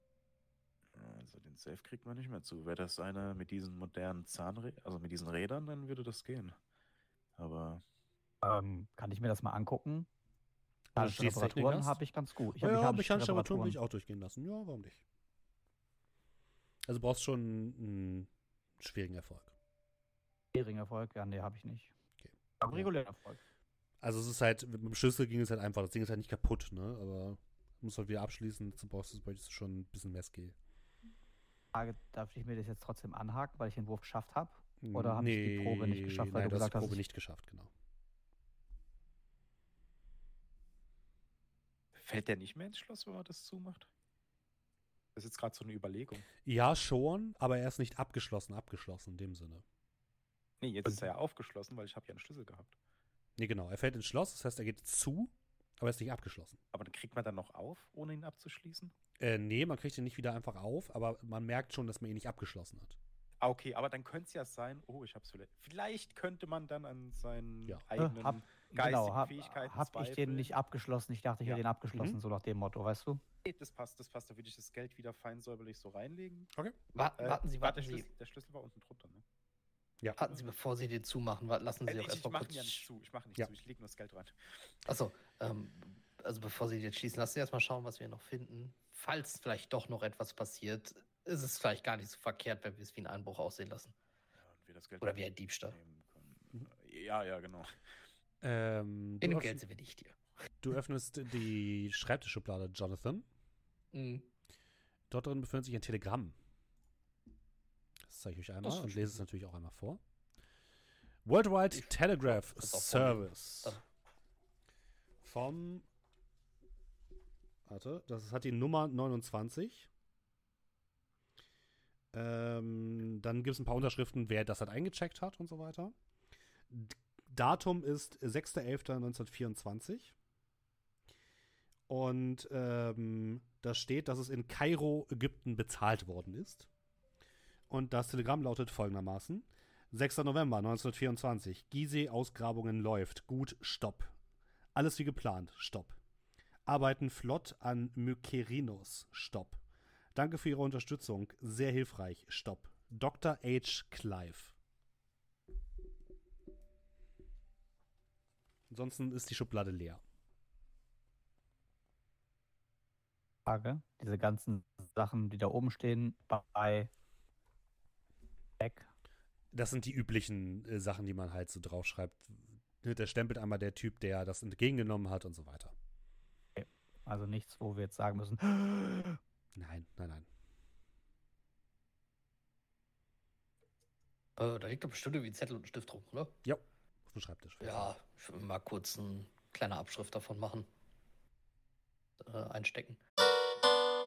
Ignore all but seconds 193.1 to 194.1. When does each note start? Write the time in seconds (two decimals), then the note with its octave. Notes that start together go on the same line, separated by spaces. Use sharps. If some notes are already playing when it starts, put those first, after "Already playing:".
193.18 F#4 A#4 B4 D5
193.63 B3 D4 C6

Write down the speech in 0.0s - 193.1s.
Also den Safe kriegt man nicht mehr zu. Wäre das einer mit diesen modernen Zahnrädern, also mit diesen Rädern, dann würde das gehen. Aber ähm, kann ich mir das mal angucken. Stehst Reparaturen habe ich ganz gut. Ich Ja, habe ja, mechanische Reparaturen will ich auch durchgehen lassen. Ja, warum nicht? Also du brauchst schon einen schwierigen Erfolg. Schwierigen Erfolg. Ja, nee, habe ich nicht. Okay. Aber regulären Erfolg. Also es ist halt, mit dem Schlüssel ging es halt einfach. Das Ding ist halt nicht kaputt, ne? Aber du musst halt wieder abschließen. Dazu brauchst du schon ein bisschen mehr Skill. Frage, darf ich mir das jetzt trotzdem anhaken, weil ich den Wurf geschafft habe? Oder habe ich die Probe nicht geschafft, weil nein, du du hast gesagt die hast, Probe ich- nicht geschafft, genau. Fällt der nicht mehr ins Schloss, wenn man das zumacht? Das ist jetzt gerade so eine Überlegung. Ja, schon, aber er ist nicht abgeschlossen, abgeschlossen in dem Sinne. Nee, jetzt ist er ja aufgeschlossen, weil ich habe ja einen Schlüssel gehabt. Nee, genau. Er fällt ins Schloss, das heißt, er geht zu, aber er ist nicht abgeschlossen. Aber dann kriegt man dann noch auf, ohne ihn abzuschließen? Äh, nee, man kriegt ihn nicht wieder einfach auf, aber man merkt schon, dass man ihn nicht abgeschlossen hat. Ah, okay, aber dann könnte es ja sein, oh, ich hab's vielleicht. Vielleicht könnte man dann an seinen Ja. eigenen hab, geistigen genau, hab, Fähigkeiten hab ich den nicht abgeschlossen. Ich dachte, ich Ja. hätte den abgeschlossen, Mhm. so nach dem Motto, weißt du? Nee, das passt, das passt. Da würde ich das Geld wieder fein säuberlich so reinlegen. Okay. Wa Äh, warten Sie, warte, warten der Sie. Schlüssel, der Schlüssel war unten drunter, ne? Ja. Warten Sie, bevor Sie den zumachen, lassen Sie Äh, doch ich ich erstmal mache ja nicht zu. Ich mache nicht Ja. zu. Ich lege nur das Geld rein. Achso, ähm, also bevor Sie jetzt schließen, lassen Sie erstmal schauen, was wir noch finden. Falls vielleicht doch noch etwas passiert, ist es vielleicht gar nicht so verkehrt, wenn wir es wie ein Einbruch aussehen lassen. Ja, und wir das Geld Oder wie ein Diebstahl. Ja, ja, genau. Ähm, In dem Geld sind wir nicht hier. du öffnest die Schreibtischschublade, Jonathan. Mhm. Dort drin befindet sich ein Telegramm. Das zeige ich euch einmal und lese es natürlich auch einmal vor. Worldwide Ich- Telegraph Service. vorlesen. Vom. Warte, das hat die Nummer 29. Ähm, dann gibt es ein paar Unterschriften, wer das halt eingecheckt hat und so weiter. Datum ist 6.11.1924. Und ähm, da steht, dass es in Kairo, Ägypten bezahlt worden ist. Und das Telegramm lautet folgendermaßen: 6. November 1924. Gizeh-Ausgrabungen läuft. Gut, stopp. Alles wie geplant. Stopp. Arbeiten flott an Mykerinos. Stopp. Danke für Ihre Unterstützung. Sehr hilfreich. Stopp. Dr. H. Clive. Ansonsten ist die Schublade leer. Frage. Diese ganzen Sachen, die da oben stehen, bei Back. Das sind die üblichen äh, Sachen, die man halt so draufschreibt. Der stempelt einmal der Typ, der das entgegengenommen hat und so weiter. Also nichts, wo wir jetzt sagen müssen, Nein, nein, nein. Äh, da liegt doch bestimmt irgendwie ein Zettel und ein Stift rum, oder? Ja, auf dem Schreibtisch. Ja, ich will mal kurz eine kleine Abschrift davon machen. Äh, einstecken.